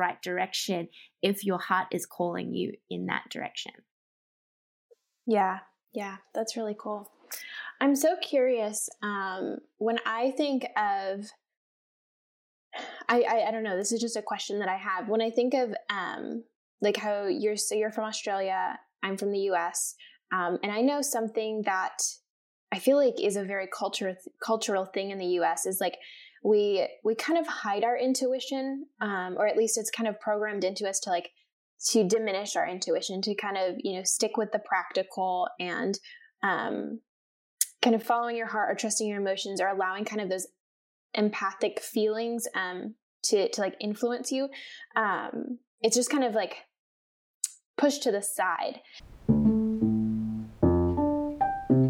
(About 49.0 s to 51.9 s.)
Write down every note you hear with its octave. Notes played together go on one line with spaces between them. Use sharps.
D2
A3
A2
F2
D4
G5
C3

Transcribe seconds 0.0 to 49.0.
right direction if your heart is calling you in that direction. Yeah. Yeah. That's really cool I'm so curious. Um, when I think of, I, I, I don't know. This is just a question that I have. When I think of um, like how you're so you're from Australia, I'm from the U.S., um, and I know something that I feel like is a very cultural cultural thing in the U.S. is like we we kind of hide our intuition, um, or at least it's kind of programmed into us to like to diminish our intuition, to kind of you know stick with the practical and um, kind of following your heart or trusting your emotions or allowing kind of those empathic feelings um, to to like influence you um, it's just kind of like pushed to the side.